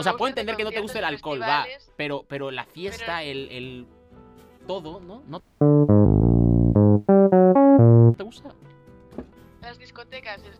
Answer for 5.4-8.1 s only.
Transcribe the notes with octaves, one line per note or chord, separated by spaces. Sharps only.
D3
G#2
G#1
A#1
G#2
G3
F#3
C#4
A#2